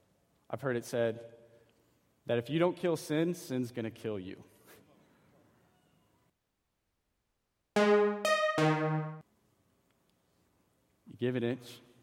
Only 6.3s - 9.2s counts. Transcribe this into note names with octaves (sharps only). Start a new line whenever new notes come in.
G#3
D#5
D#3